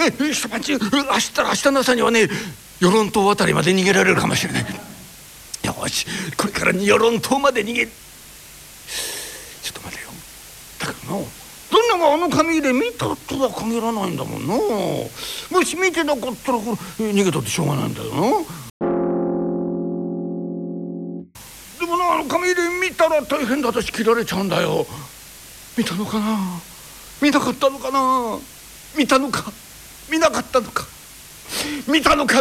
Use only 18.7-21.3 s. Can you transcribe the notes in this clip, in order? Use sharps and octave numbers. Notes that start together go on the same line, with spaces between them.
F3 A3 C4 C#4 F4 G4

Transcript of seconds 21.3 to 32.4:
でもなあの紙入れ見たら大変だ私切られちゃうんだよ。見たのかな？見なかったのかな？見たのか？見なかったのか？見たのか？